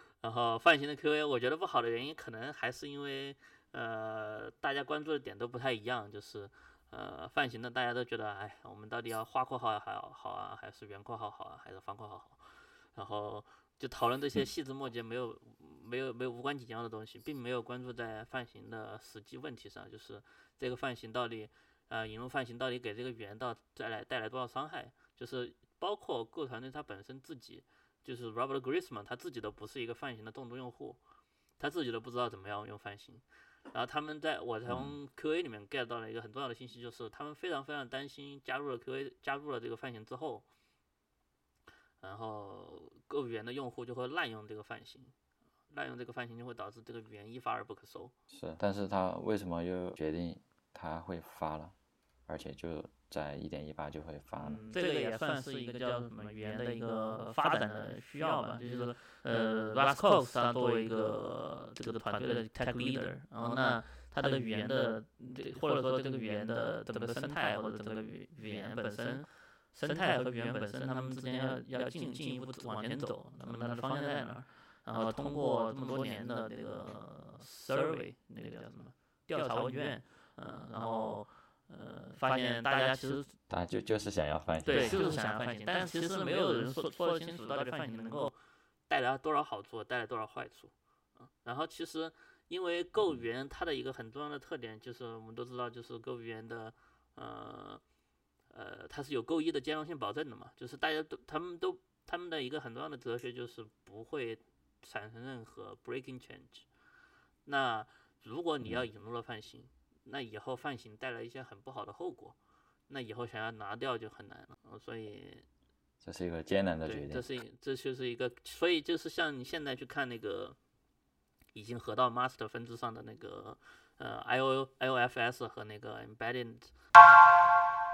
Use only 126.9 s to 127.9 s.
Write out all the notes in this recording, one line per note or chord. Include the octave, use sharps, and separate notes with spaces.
F5 A5 C6 C#6 F6 G6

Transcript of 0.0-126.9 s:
然后泛型的 QA，我觉得不好的原因可能还是因为 呃大家关注的点都不太一样，就是。呃，泛型的大家都觉得，哎，我们到底要花括号好好啊，还是圆括号好啊，还是方括号好？然后就讨论这些细枝末节，没有没有没有无关紧要的东西，并没有关注在泛型的实际问题上，就是这个泛型到底，呃，引入泛型到底给这个语言到带来带来多少伤害？就是包括 Go 团队它本身自己，就是 Robert Grisman 他自己都不是一个泛型的重度用户，他自己都不知道怎么样用泛型。然后他们在我从 QA 里面 get 到了一个很重要的信息，就是他们非常非常担心加入了 QA 加入了这个泛型之后，然后 Go 语言的用户就会滥用这个泛型，滥用这个泛型就会导致这个语言一发而不可收。是，但是他为什么又决定他会发了，而且就。在一点一八就会发了，这个也算是一个叫什么语言的一个发展的需要吧，就是呃 r a s c o s 他作为一个这个团队的 tech leader，然后那他的语言的 或者说这个语言的整个生态或者整个语语言本身生态和语言本身，他们之间要要进进一步往前走，那么它的方向在哪儿？然后通过这么多年的这个 survey 那个叫什么 调查问卷，嗯，然后。呃，发现大家其实，大家就就是想要泛型，对，就是想要泛型，但是其实没有人说说得清楚到底泛型能够带来多少好处，带来多少坏处。嗯，然后其实 因为 Go 语言它的一个很重要的特点就是，我们都知道，就是 Go 语言的，呃 呃，它是有 Go 一的兼容性保证的嘛，就是大家都他们都他们的一个很重要的哲学就是不会 产生任何 breaking change。那如果你要引入了泛型，那以后泛型带来一些很不好的后果，那以后想要拿掉就很难了。所以这是一个艰难的决定。这是这就是一个，所以就是像你现在去看那个 已经合到 master 分支上的那个 呃 I O I O F S 和那个 embedded